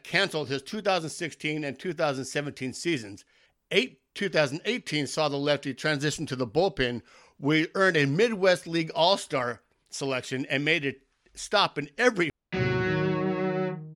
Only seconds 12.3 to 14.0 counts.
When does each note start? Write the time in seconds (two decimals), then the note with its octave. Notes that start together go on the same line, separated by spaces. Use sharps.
12.54 D#2 A2 C3 F#3
12.83 D#3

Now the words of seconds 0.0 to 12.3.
canceled his 2016 and 2017 seasons. Eight 2018 saw the lefty transition to the bullpen, where he earned a Midwest League All Star selection and made a stop in every